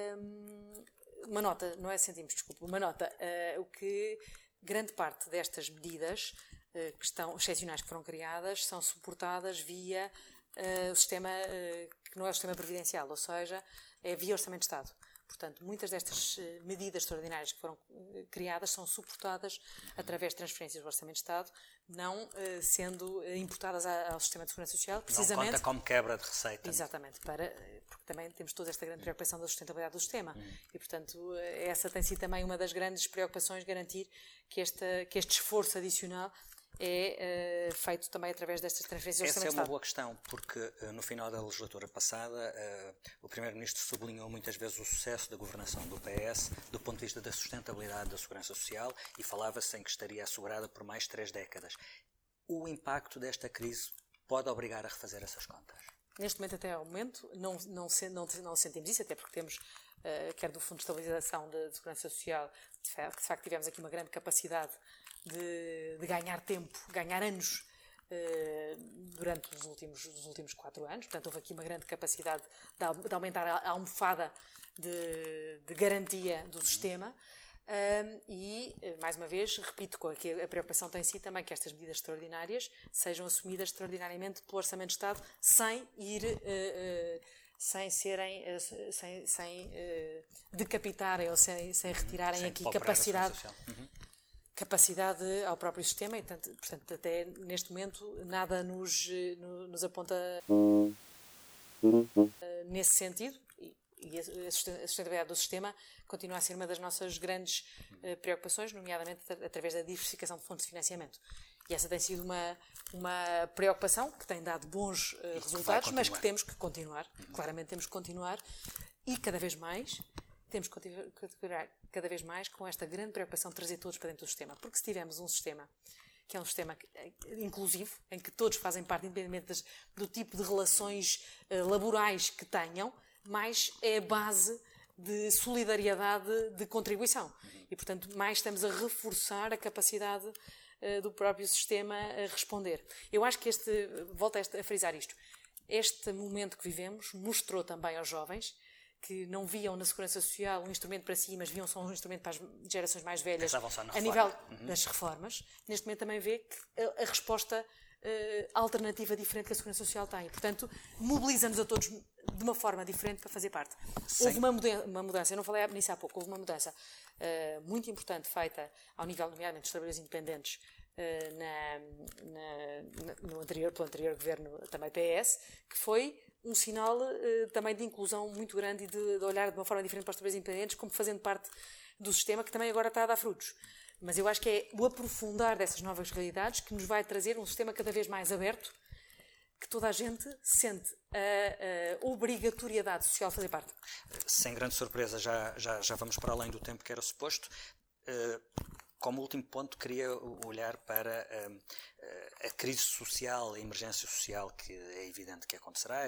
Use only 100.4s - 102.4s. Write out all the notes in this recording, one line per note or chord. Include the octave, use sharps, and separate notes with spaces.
G#2
A2
A#2
G#2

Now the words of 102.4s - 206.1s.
nesse sentido e, e a sustentabilidade do sistema continua a ser uma das nossas grandes uh, preocupações, nomeadamente através da diversificação de fontes de financiamento. E essa tem sido uma, uma preocupação que tem dado bons uh, resultados, que mas que temos que continuar. Uhum. Claramente temos que continuar e cada vez mais temos que continuar cada vez mais com esta grande preocupação de trazer todos para dentro do sistema. Porque se tivermos um sistema que é um sistema eh, inclusivo, em que todos fazem parte, independentemente do tipo de relações uh, laborais que tenham, mas é a base de solidariedade de contribuição. E, portanto, mais estamos a reforçar a capacidade uh, do próprio sistema a responder. Eu acho que este, volto a, este, a frisar isto, este momento que vivemos mostrou também aos jovens que não viam na segurança social um instrumento para si, mas viam só um instrumento para as gerações mais velhas a nível uhum. das reformas, neste momento também vê que a, a resposta uh, alternativa diferente que a segurança social tem. Portanto, mobiliza-nos a todos de uma forma diferente para fazer parte. Sim. Houve uma mudança, uma mudança, eu não falei nisso há pouco, houve uma mudança uh, muito importante feita ao nível, nomeadamente, dos trabalhadores independentes uh, na, na, no anterior, pelo anterior governo, também PS, que foi um sinal uh, também de inclusão muito grande e de, de, olhar de uma forma diferente para os trabalhadores independentes, como fazendo parte do sistema que também agora está a dar frutos. Mas eu acho que é o aprofundar dessas novas realidades que nos vai trazer um sistema cada vez mais aberto, que toda a gente sente a, a obrigatoriedade social de fazer parte. Sem grande surpresa, já, já, já vamos para além do tempo que era suposto. Uh como último ponto, queria olhar para hum, a crise social, a emergência social que é evidente que acontecerá.